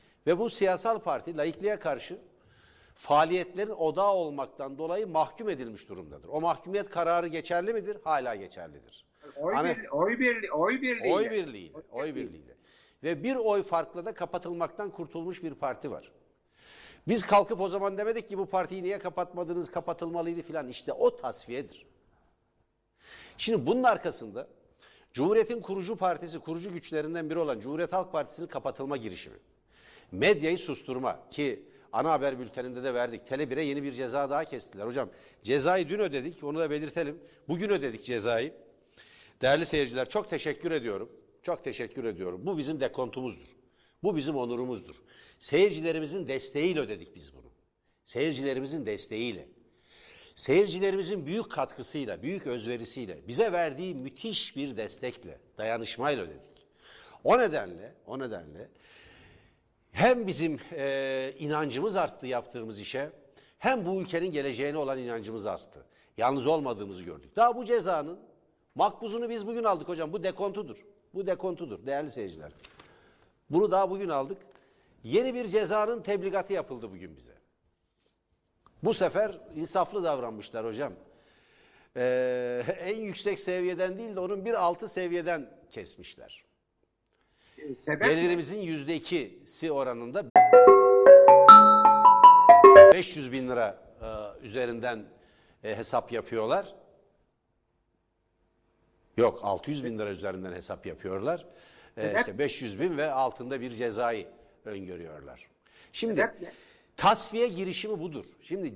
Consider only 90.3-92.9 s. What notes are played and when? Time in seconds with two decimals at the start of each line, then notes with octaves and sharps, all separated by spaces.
90.36 F#5
90.53 B4
90.67 G4
91.06 C#5
91.28 A5
91.49 E6
91.85 A5
92.05 B5
92.24 B5
92.49 F5
92.64 G4
92.76 D5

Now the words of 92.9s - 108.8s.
500 bin lira e, üzerinden e, hesap yapıyorlar. Yok 600 bin lira üzerinden hesap yapıyorlar. E, Sebep? işte 500 bin ve altında bir cezayı öngörüyorlar. Şimdi ne? tasfiye girişimi budur. Şimdi